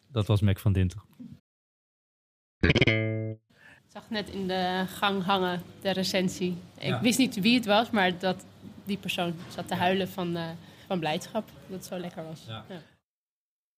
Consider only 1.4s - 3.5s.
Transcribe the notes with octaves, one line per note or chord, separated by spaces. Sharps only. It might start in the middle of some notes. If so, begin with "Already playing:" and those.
E2
C#3
G2
B2
A2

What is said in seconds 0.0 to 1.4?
Dat was Mac van Dinter.